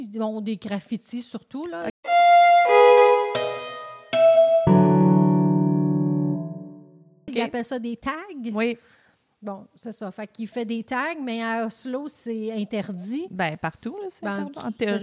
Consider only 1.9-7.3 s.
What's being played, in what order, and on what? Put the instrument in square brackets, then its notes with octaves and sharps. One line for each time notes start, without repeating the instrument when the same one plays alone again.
[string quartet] F5
G#4 B4
[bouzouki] D#5
E5
[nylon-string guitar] D3 E3 F#3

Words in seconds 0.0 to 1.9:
bon, des graffitis surtout. Là.